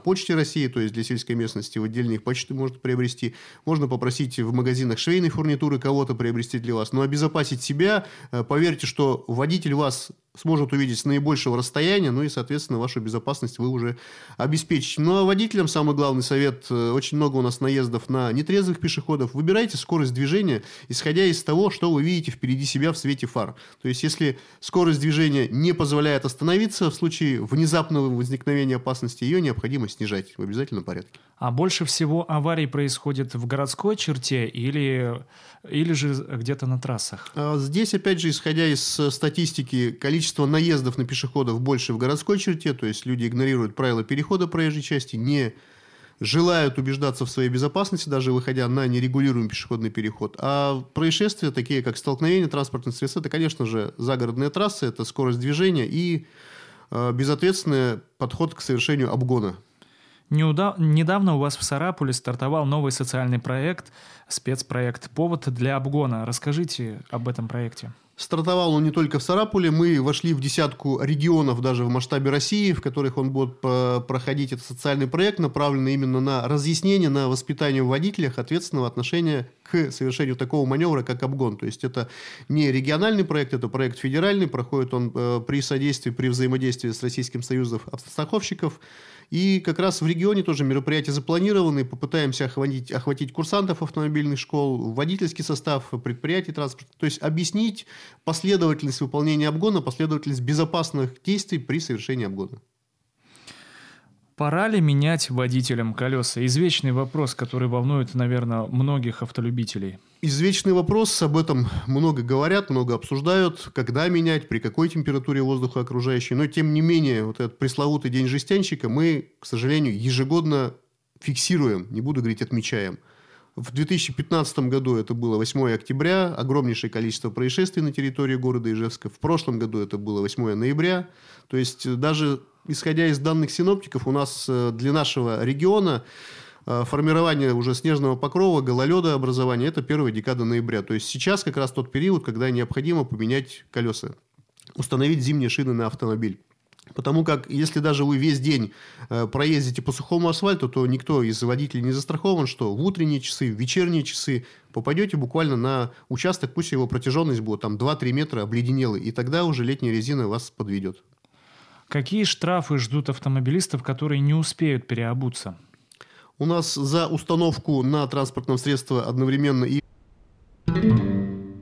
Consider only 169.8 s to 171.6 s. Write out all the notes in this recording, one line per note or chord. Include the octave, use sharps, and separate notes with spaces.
E3
F#3
A3
A#2
G2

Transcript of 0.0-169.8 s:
почте России, то есть для сельской местности в отдельных почты можно приобрести. Можно попросить в магазинах швейной фурнитуры кого-то приобрести для вас. Но обезопасить себя, э, поверьте, что водитель вас сможет увидеть с наибольшего расстояния, ну и, соответственно, вашу безопасность вы уже обеспечите. Ну, а водителям самый главный совет, э, очень много у нас наездов на нетрезвых пешеходов, выбирайте скорость движения, исходя из того, что вы видите впереди себя в свете фар. То есть, если скорость движения не позволяет остановиться, в случае внезапного возникновения опасности, ее необходимо снижать в обязательном порядке. А больше всего аварий происходит в городской черте или, или же где-то на трассах? А здесь, опять же, исходя из э, статистики, количество количество наездов на пешеходов больше в городской черте, то есть люди игнорируют правила перехода проезжей части, не желают убеждаться в своей безопасности, даже выходя на нерегулируемый пешеходный переход. А происшествия, такие как столкновение транспортных средств, это, конечно же, загородные трассы, это скорость движения и э, безответственный подход к совершению обгона. Недавно у вас в Сарапуле стартовал новый социальный проект, спецпроект «Повод для обгона». Расскажите об этом проекте. Стартовал он не только в Сарапуле, мы вошли в десятку регионов даже в масштабе России, в которых он будет проходить. Это социальный проект, направленный именно на разъяснение, на воспитание в водителях ответственного отношения к совершению такого маневра, как обгон. То есть, это не региональный проект, это проект федеральный, проходит он э, при содействии, при взаимодействии с Российским союзом автостраховщиков. И как раз в регионе тоже мероприятия запланированы. Попытаемся охватить, охватить курсантов автомобильных школ, водительский состав предприятий транспорта. То есть, объяснить последовательность выполнения обгона, последовательность безопасных действий при совершении обгона. Пора ли менять водителям колеса? Извечный вопрос, который волнует, наверное, многих автолюбителей. Извечный вопрос, об этом много говорят, много обсуждают, когда менять, при какой температуре воздуха окружающей. Но, тем не менее, вот этот пресловутый день жестянщика мы, к сожалению, ежегодно фиксируем, не буду говорить отмечаем. В 2015 году это было 8 октября, огромнейшее количество происшествий на территории города Ижевска. В прошлом году это было 8 ноября. То есть, даже исходя из данных синоптиков, у нас э, для нашего региона э, формирование уже снежного покрова, гололеда образования– это первая декада ноября. То есть, сейчас как раз тот период, когда необходимо поменять колеса, установить зимние шины на автомобиль. Потому как, если даже вы весь день э, проездите по сухому асфальту, то никто из водителей не застрахован, что в утренние часы, в вечерние часы попадете буквально на участок, пусть его протяженность будет там 2-3 метра обледенелый, и тогда уже летняя резина вас подведет. Какие штрафы ждут автомобилистов, которые не успеют переобуться? У нас за установку на транспортном средстве одновременно и